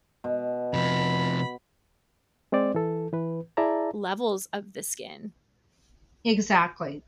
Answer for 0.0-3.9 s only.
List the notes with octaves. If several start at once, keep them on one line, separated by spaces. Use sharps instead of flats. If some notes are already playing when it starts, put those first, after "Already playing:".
B2
C3 F3 B5
G#3 C4 C5 D5
E3 A4
E3 B4
E4 G#4 D5 E5 A5 A#5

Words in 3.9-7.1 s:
levels of the skin? Exactly.